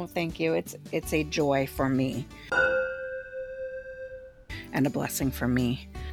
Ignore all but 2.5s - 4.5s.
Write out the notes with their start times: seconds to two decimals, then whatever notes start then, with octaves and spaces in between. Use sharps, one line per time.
2.52 C5 F6 F#6